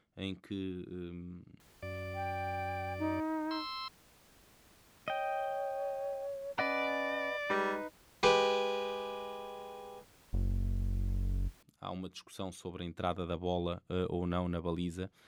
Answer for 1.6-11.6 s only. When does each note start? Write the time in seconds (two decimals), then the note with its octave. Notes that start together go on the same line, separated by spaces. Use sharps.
1.83 F#2 D5
2.14 G5
2.99 D#4
3.51 C6 E6
5.08 C#5 D#5 G5
6.59 C#4 B4 D5 D#5 F#5
7.50 G3 G#3 D#4 B4
8.23 G#3 G4 B4
10.33 F#1